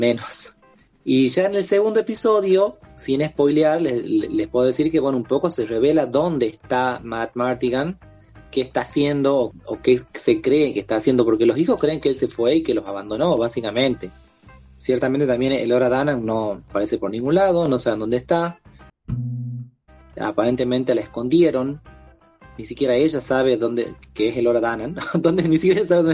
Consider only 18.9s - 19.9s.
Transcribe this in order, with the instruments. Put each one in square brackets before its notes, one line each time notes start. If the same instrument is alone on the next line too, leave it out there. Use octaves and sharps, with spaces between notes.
[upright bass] B2 A#3